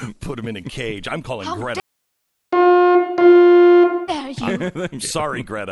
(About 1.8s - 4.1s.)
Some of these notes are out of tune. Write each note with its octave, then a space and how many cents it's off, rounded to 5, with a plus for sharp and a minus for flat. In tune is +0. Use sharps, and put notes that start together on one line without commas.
F4 +35
F4 +10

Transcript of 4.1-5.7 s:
dare you? I'm sorry, Greta.